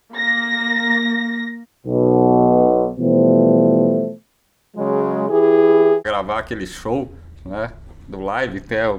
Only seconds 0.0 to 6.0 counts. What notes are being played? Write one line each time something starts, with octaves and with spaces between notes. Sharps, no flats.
A#3 A#6
B1 B2
B2 E3 F3 G3 A3 C5
C#3 F#3 G#3
E3 E4 G4 G#4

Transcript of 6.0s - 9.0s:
gravar aquele show, né? Do live. Eu